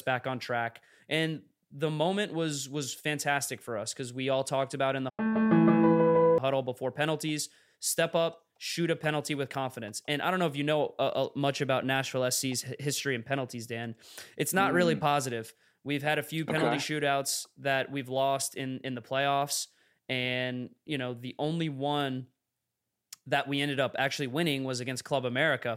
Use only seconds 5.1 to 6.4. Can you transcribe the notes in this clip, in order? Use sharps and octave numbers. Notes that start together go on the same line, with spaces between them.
A3
A3
E3
E3
B4
B4
B4